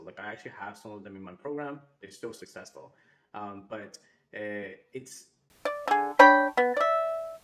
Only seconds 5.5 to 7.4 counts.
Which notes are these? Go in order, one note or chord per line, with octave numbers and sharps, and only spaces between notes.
D5
D3 G#4
D4 C#5 G5 B5
B3
D5 E5